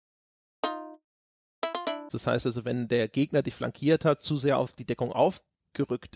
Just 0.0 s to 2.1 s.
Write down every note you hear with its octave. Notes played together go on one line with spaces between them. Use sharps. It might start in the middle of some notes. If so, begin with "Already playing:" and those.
D#4 F4
E4
F4
D4 E4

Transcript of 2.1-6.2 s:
Das heißt also, wenn der Gegner dich flankiert hat, zu sehr auf die Deckung aufgerückt